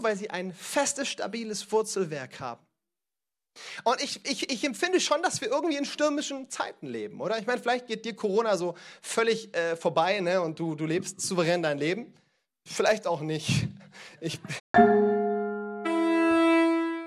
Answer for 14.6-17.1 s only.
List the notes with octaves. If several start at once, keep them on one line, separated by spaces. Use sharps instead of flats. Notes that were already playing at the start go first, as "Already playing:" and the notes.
G#3 F5 A6
E4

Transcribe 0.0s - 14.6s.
Weil sie ein festes, stabiles Wurzelwerk haben. Und ich, ich, ich empfinde schon, dass wir irgendwie in stürmischen Zeiten leben, oder? Ich meine, vielleicht geht dir Corona so völlig äh, vorbei ne? und du, du lebst souverän dein Leben. Vielleicht auch nicht. Ich